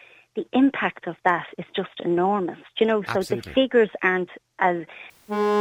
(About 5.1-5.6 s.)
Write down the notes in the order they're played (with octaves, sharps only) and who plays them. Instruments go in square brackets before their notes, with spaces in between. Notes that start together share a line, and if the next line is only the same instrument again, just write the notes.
[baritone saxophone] G#3